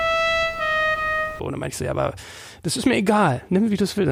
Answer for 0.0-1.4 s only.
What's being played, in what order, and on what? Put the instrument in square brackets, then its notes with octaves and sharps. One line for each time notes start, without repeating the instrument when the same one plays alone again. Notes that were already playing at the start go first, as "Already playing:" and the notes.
Already playing: [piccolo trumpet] E5
D#5
D#5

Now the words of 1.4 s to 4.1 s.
Und dann meinte ich so, ja, aber das ist mir egal, nimm wie du es willst.